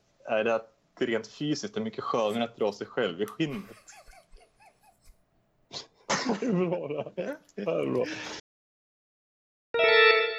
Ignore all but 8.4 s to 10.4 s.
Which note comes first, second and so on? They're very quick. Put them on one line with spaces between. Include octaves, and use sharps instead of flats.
A#4 E5 A4 A5